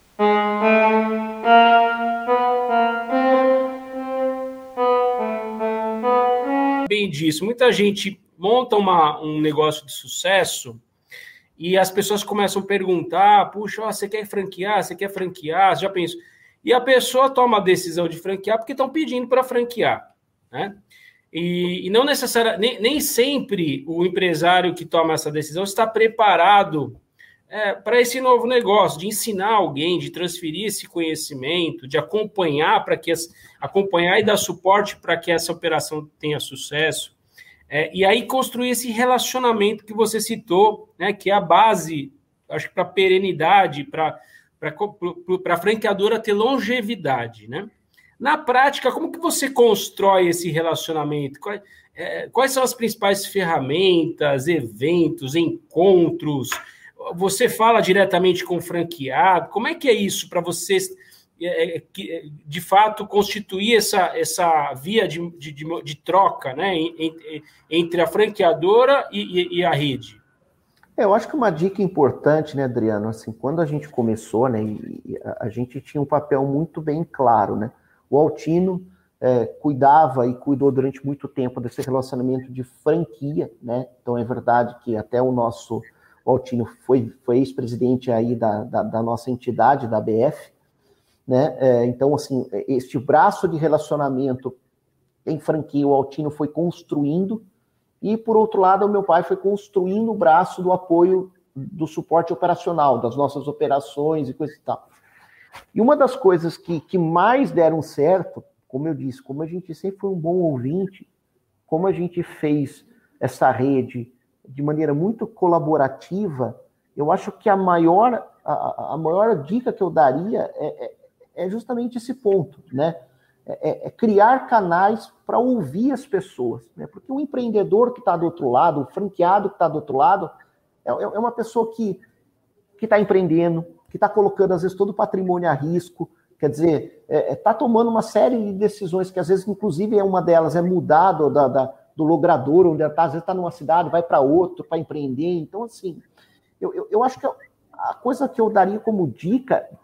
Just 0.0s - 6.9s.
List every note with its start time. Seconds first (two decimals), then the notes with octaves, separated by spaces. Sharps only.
0.19 G#3
0.62 A3
1.44 A#3
2.27 B3
2.69 A#3
3.11 C4
3.94 C4
4.77 B3
5.19 A3
5.60 A3
6.03 B3
6.44 C#4